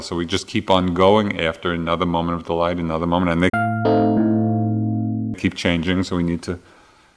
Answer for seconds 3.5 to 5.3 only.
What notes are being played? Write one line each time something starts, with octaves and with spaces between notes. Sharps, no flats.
A2 F5
A3 C4 D#4
A2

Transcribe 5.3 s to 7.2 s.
keep changing. So we need to,